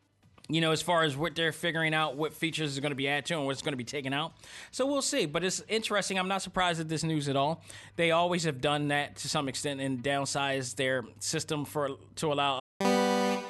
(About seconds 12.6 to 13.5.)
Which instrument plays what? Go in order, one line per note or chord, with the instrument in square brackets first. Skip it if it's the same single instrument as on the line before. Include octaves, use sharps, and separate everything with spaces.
[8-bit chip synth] G3 B3